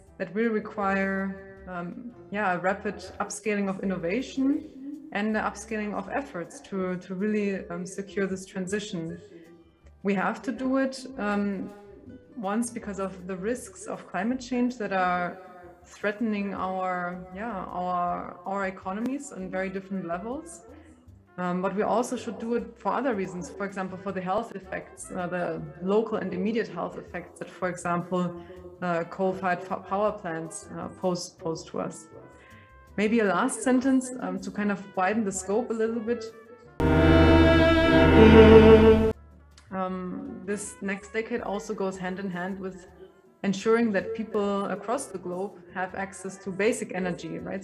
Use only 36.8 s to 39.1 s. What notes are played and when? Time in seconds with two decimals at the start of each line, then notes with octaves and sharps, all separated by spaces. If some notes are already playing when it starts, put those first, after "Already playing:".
Already playing: E2 C3 D#3
36.99 E4
37.85 E2 C3 D#3
38.13 A3